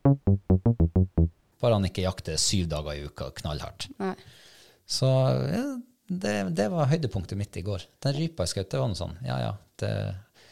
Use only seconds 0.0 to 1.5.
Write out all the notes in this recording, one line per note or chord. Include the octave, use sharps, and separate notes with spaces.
C#3
G2
F#2
A#2
E2
F#2
E2